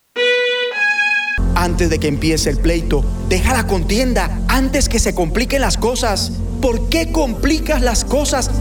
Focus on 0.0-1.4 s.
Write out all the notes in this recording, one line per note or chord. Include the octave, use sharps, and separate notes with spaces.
B4
G#5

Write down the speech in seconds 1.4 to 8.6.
antes de que empiece el pleito. Deja la contienda antes que se compliquen las cosas. ¿Por qué complicas las cosas?